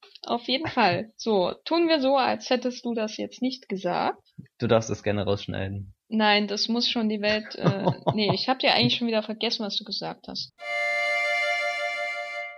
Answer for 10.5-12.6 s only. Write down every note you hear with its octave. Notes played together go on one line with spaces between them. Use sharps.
D5 F5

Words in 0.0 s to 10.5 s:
Auf jeden Fall. So, tun wir so, als hättest du das jetzt nicht gesagt. Du darfst es gerne rausschneiden. Nein, das muss schon die Welt. Äh, nee, ich habe dir eigentlich schon wieder vergessen, was du gesagt hast.